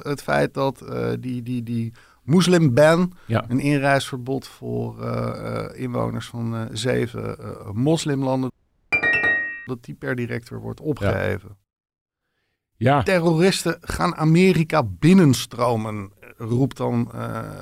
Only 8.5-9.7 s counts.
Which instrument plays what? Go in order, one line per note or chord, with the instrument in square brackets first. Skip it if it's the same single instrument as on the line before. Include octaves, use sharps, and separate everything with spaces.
[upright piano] D7
A#6
E7
A#6